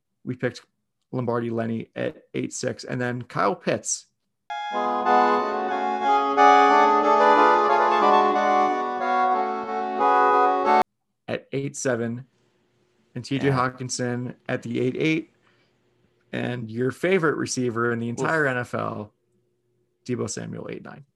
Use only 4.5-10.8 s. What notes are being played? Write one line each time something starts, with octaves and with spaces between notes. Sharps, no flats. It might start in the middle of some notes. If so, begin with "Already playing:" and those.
Already playing: F5 G#5
G#3 B3 F4 G#4
G#3 B3 F4 G#4 F#5 A5
A3 C#4 F#4
F#5
A3 C#4 F#4 F5 G#5
C#4 G#4
C#4 G#4 D5 F#5
A3 D4 G#4
A3 D4 G#4 A4
B4 D5
A3 F4 G#4
D5
A3 F4 G#4 C#5 F5
B4 D5
A5 C#6
G#3 D4 F#4 B5 D6
A5 C#6
G#3 D4 F#4 D5 F#5
B3 F#4
B3 F#4 C#5 F5
A3 C#4 F#4 A4
A3 C#4 F#4
C#4 F#4 G#4 B4
C#4 F#4
A3 D4 F#4 A4 C#5